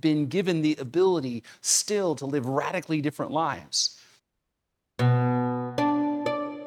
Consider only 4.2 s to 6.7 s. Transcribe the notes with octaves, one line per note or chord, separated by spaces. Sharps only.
B2
D4
D5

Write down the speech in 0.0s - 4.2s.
been given the ability still to live radically different lives.